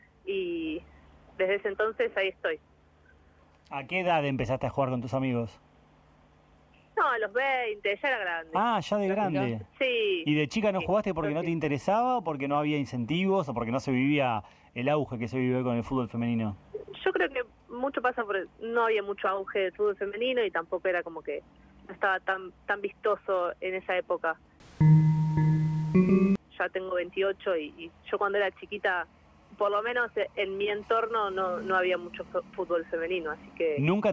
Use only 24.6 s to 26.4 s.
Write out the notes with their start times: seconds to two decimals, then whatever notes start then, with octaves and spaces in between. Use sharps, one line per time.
24.81 D#3
25.37 D#3
25.95 F#3
26.09 G3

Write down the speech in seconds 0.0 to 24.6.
y desde ese entonces ahí estoy. ¿A qué edad empezaste a jugar con tus amigos? No, a los 20, ya era grande. Ah, ya de grande. Sí. ¿Y de chica no jugaste porque no te interesaba o porque no había incentivos o porque no se vivía el auge que se vive con el fútbol femenino? Yo creo que mucho pasa por no había mucho auge del fútbol femenino y tampoco era como que no estaba tan tan vistoso en esa época.